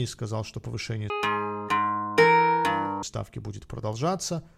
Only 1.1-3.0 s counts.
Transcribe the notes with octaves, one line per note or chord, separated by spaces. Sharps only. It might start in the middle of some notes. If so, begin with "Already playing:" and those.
Already playing: G#4
G#2
G#2
E3 A#4
G2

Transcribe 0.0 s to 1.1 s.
и сказал, что повышение